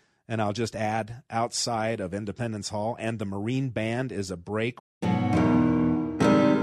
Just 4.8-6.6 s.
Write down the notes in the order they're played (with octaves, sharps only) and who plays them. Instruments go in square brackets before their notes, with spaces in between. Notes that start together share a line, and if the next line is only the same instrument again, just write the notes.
[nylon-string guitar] G#2 B2 F#3
[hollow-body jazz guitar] E2 B2 [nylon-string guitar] D#4 E4 A#4
[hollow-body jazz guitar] C3 D#3 G3 [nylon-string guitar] G#3